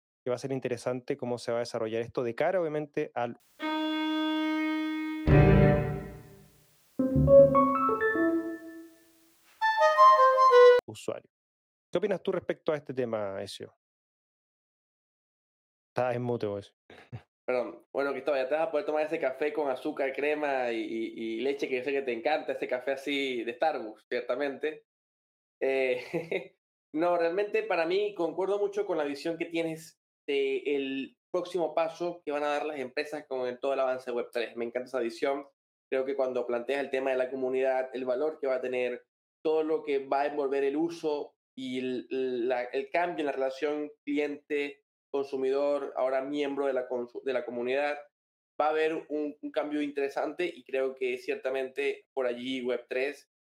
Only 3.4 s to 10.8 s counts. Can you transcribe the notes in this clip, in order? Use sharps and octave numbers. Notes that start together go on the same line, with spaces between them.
D#4
A#1 D#2 D3 G3
C4
D2
C#5
C4
C#6
E6
A4
A6
E4
A5
D#5
C6
C5
C6
B4